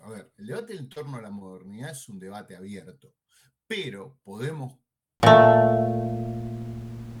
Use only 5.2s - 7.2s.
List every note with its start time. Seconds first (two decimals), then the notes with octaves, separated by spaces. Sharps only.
5.23 A#2 A3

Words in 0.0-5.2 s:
A ver, el debate en torno a la modernidad es un debate abierto, pero podemos